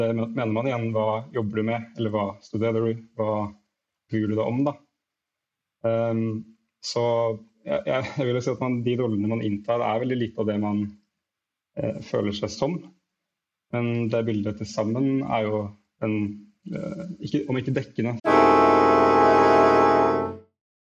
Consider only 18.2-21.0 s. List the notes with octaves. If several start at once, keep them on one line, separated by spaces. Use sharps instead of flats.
F#2 C3 G#3 A3 D#4 E4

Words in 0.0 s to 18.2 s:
det mener man igjen hva jobber du med, eller hva studerer du, hva bryr du deg om, da. Um, så jeg, jeg vil jo si at man, de rollene man inntar, er veldig lite av det man eh, føler seg som. Men det bildet til sammen er jo en eh, ikke, Om ikke dekkende,